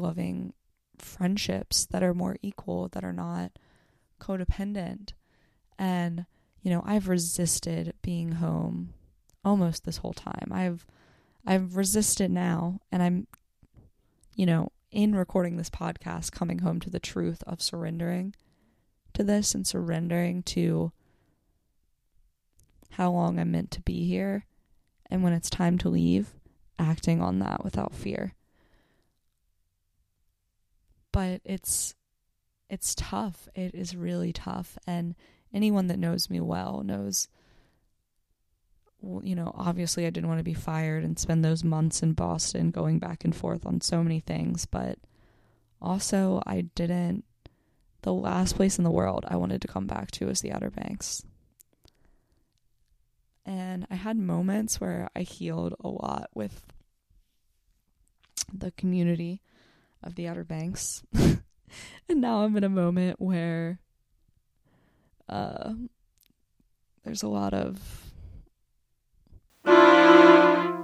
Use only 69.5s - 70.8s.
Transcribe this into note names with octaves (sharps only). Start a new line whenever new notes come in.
F3 D4 E4 F4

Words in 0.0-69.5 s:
loving friendships that are more equal, that are not codependent. And, you know, I've resisted being home almost this whole time. I've I've resisted now and I'm you know, in recording this podcast, coming home to the truth of surrendering to this and surrendering to how long I'm meant to be here. And when it's time to leave, acting on that without fear. But it's it's tough. It is really tough and anyone that knows me well knows you know, obviously I didn't want to be fired and spend those months in Boston going back and forth on so many things, but also I didn't the last place in the world I wanted to come back to was the Outer Banks. And I had moments where I healed a lot with the community of the Outer Banks. and now I'm in a moment where uh, there's a lot of